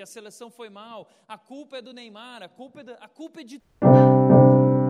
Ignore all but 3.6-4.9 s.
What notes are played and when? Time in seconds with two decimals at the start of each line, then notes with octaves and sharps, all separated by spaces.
3.82 C3 G3 D4
4.29 C3 G3 D4